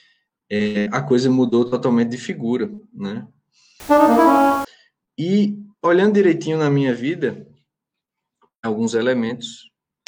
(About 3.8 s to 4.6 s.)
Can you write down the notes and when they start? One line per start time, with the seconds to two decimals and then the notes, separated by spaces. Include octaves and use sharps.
3.90 D4
3.99 D#4
4.08 A#3
4.17 E4
4.26 C#4